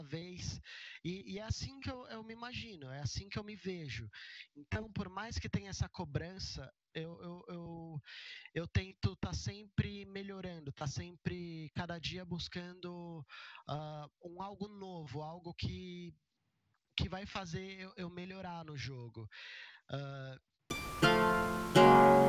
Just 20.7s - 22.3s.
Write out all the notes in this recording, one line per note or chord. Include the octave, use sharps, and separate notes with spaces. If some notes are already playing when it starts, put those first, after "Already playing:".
D6
F3 A3 F4 F5
C#3 F#3 G#3 A#3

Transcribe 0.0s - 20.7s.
vez. E, e é assim que eu, eu me imagino, é assim que eu me vejo. Então, por mais que tenha essa cobrança, eu, eu, eu, eu tento estar tá sempre melhorando, estar tá sempre, cada dia buscando uh, um algo novo, algo que, que vai fazer eu, eu melhorar no jogo. Uh,